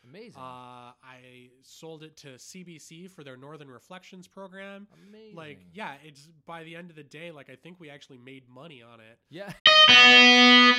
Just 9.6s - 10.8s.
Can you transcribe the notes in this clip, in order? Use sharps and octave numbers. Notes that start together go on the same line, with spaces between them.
D#5
B3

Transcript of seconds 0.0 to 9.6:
Amazing. Uh, I sold it to CBC for their Northern Reflections program. Amazing. Like, yeah, it's by the end of the day, like I think we actually made money on it. yeah.